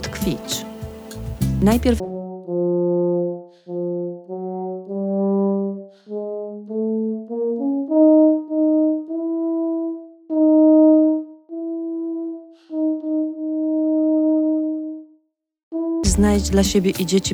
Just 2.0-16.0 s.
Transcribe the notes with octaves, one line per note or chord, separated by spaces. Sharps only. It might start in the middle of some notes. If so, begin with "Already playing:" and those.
Already playing: F#3
F3
F3
F#3
G3
G#3
A3
A#3
C#4
D#4
D#4
E4
D#4
E4
D#4
D#4
D#4
E4